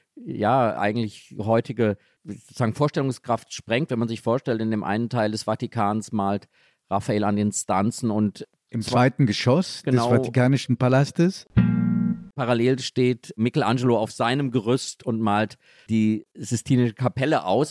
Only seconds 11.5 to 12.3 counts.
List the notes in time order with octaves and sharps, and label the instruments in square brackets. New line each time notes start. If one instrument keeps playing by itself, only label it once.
[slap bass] A#2 F3 G3 A#3